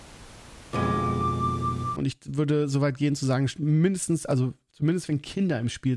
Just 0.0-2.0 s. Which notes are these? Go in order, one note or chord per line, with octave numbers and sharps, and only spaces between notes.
B1 F2 G#3 D6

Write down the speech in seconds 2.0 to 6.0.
Und ich würde so weit gehen zu sagen, mindestens, also zumindest wenn Kinder im Spiel